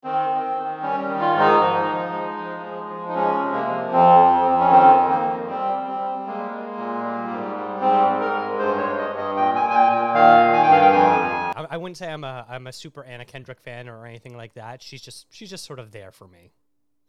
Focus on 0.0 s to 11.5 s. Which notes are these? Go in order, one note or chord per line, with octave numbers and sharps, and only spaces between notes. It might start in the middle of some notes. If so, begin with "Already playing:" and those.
D#3 C4
D#3
D#3
G3 C#4
D#3
F4
G#2
D#4
F3
F3
G#3
F3
G#3
F3
D#4
G#3 C#4
C3
A#3
F3
F2 C4
F2
F2
C#4
D#3 C4
D#3
A#3
F2
G3 C4
G3
C4
G3
G#3 A#3
G#3
A#2
G3
G#2
G3
G#2 C4
G#2
A#4
G#3
G2 C5
C#5
G2
D#5
G2
D#5
A#2 G5
G#5
A#2
G#5
G5
A#2
D#3 F5
D#3
G#5
G2 G5
F5
G5
F2 G#5
F2